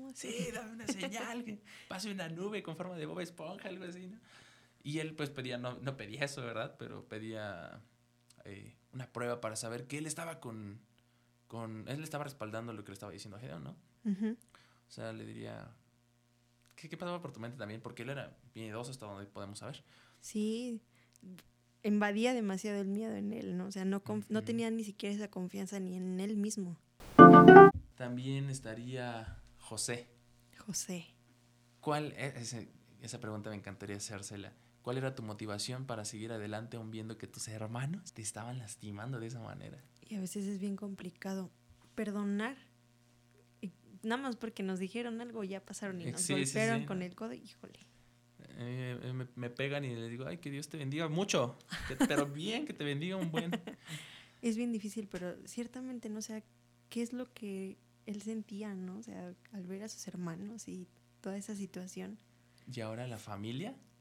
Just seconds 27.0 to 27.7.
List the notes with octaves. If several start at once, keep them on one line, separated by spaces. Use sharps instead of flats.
D3 F3 A3 C4 D4 F4
D4
F#4
G4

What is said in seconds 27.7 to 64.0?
También estaría José. José. ¿Cuál, e- ese- esa pregunta me encantaría hacérsela. ¿Cuál era tu motivación para seguir adelante aún viendo que tus hermanos te estaban lastimando de esa manera? Y a veces es bien complicado perdonar. Y nada más porque nos dijeron algo, ya pasaron y nos Sí, golpearon sí. con el codo, híjole. Eh, me, me pegan y les digo, ay, que Dios te bendiga mucho, que- pero bien, que te bendiga un buen. Es bien difícil, pero ciertamente no sé qué es lo que él sentía, ¿no? O sea, al ver a sus hermanos y toda esa situación. Y ahora la familia,